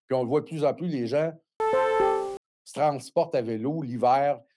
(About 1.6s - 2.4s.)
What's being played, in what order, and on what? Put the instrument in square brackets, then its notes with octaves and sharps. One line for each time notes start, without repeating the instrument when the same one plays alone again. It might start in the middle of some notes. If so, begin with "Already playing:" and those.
Already playing: [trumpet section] A4
[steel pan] C5
G4